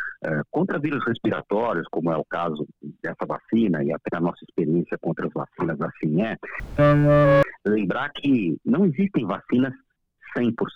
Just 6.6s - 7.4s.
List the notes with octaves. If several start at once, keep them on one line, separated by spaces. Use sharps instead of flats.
D3 D5
D5
C#5